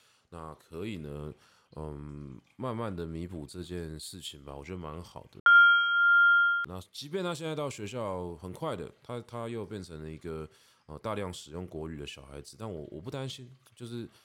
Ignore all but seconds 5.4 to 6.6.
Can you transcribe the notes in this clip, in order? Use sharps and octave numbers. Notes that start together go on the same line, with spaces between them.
F6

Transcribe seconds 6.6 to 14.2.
那即便他现在到学校很快的，他他又变成了一个呃大量使用国语的小孩子，但我我不担心，就是